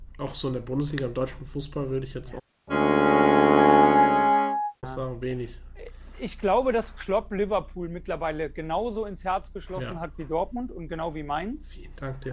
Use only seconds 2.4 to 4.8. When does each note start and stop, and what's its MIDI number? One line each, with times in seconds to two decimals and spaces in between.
2.70 4.28 38
2.70 4.50 56
2.70 4.50 61
3.54 4.66 80